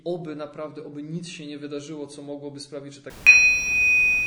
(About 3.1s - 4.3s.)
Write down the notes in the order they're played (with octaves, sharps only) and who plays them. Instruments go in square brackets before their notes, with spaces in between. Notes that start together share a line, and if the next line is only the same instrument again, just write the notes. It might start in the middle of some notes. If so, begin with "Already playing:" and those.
[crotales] D#7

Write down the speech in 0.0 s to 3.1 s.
oby naprawdę, oby nic się nie wydarzyło, co mogłoby sprawić, że ta